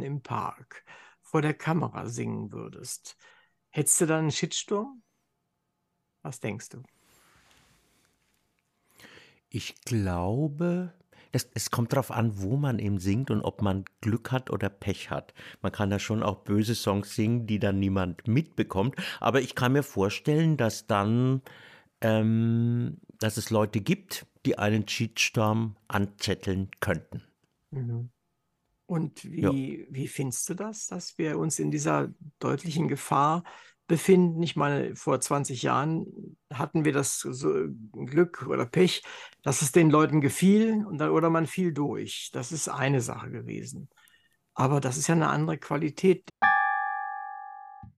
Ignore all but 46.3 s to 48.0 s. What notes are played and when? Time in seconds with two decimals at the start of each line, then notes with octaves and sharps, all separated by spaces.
46.42 G5 G#5 D6 G#6 A6